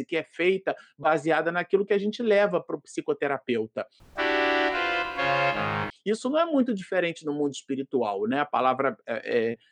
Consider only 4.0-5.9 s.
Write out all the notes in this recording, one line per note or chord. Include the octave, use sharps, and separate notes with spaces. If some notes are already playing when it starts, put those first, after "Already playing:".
D4 E4 F#4 G4
F4 B4 C5
C#3 F4 C5 C#5
G#2 D#3